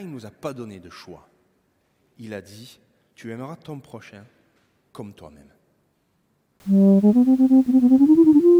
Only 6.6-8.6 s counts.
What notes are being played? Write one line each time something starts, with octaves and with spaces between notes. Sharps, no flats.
G3
G#3
B3
C4
C4
C4
B3
C4
B3
C4
C#4
D#4
E4
D#4
D4
F4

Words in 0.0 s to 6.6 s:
il ne nous a pas donné de choix. Il a dit, tu aimeras ton prochain comme toi-même.